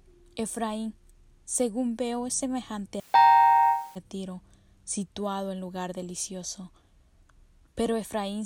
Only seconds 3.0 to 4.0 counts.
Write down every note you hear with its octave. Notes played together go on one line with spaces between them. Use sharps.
G5 A#5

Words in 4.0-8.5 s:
a Tiro, situado en lugar delicioso, pero Efraín